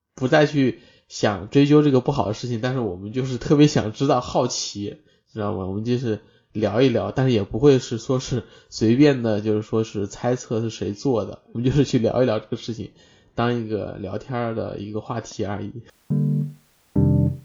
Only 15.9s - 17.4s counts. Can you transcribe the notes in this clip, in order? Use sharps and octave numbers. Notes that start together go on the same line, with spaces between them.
D3 G3 A#3
F2 C3 D#3 G3 D4